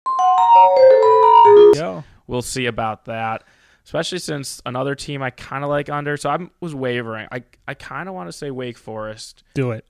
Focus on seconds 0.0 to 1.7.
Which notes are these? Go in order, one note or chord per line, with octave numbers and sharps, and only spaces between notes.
C6
F#5
A#5
C#5
C5
A4
B5
A#5
G#4
F4